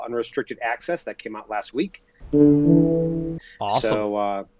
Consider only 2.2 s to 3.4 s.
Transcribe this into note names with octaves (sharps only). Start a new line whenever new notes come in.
D3
E3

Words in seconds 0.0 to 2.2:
Unrestricted Access that came out last week.